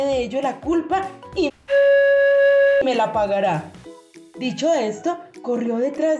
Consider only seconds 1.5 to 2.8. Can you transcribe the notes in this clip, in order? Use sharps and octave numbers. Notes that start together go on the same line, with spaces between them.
C#5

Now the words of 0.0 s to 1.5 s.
de ello la culpa y